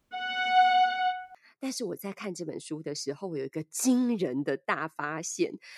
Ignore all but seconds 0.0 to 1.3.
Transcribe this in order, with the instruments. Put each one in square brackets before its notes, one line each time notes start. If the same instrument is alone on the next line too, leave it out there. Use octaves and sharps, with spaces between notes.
[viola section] F#5